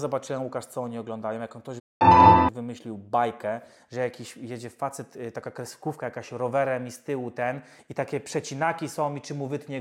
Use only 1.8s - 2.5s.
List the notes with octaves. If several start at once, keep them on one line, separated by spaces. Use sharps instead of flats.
F2 A5
B5
F2 A5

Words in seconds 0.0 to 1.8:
zobaczyłem, Łukasz, co oni oglądają, jak on ktoś